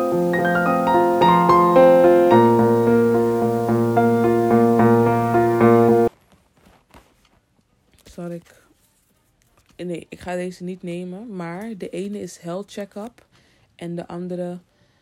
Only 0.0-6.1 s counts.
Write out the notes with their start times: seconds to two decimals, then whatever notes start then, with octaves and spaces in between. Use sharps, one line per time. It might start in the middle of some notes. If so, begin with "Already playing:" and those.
Already playing: C4 F4 D#6
0.12 F3
0.33 A#6
0.39 F3
0.45 G6
0.55 F6
0.66 C4 D#6
0.87 A#5
0.94 F4
1.21 F3 A#5
1.28 C6
1.49 F3 C6
1.76 C4
2.04 F4
2.31 A#2 A#5
2.59 A#2
2.87 A#3
3.14 F4
3.42 A#2
3.69 A#2
3.96 A#3 F5
4.24 F4
4.51 A#2
4.79 A#2
5.06 A#3
5.34 F4
5.61 A#2
5.89 A#2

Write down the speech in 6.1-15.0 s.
Zal ik. Nee, ik ga deze niet nemen. Maar de ene is Health Checkup. En de andere